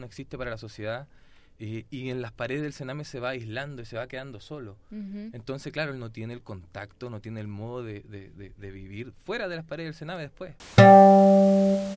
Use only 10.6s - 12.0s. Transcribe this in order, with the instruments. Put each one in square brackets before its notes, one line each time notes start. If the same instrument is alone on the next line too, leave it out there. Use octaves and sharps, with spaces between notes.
[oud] G3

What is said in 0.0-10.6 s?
no existe para la sociedad. Y, y en las paredes del Sename se va aislando y se va quedando solo. Ujú. Entonces, claro, él no tiene el contacto, no tiene el modo de, de- de- de vivir fuera de las paredes del Sename después.